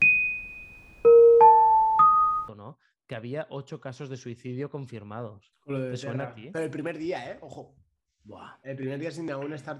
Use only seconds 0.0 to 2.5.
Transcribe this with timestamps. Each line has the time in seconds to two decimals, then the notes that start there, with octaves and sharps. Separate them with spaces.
0.02 D#7
1.05 A#4
1.41 A5
1.99 D#6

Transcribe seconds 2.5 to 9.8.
o no, que había ocho casos de suicidio confirmados. ¿Te suena a ti? Pero el primer día, ¿eh? Ojo. El primer día sin aún estar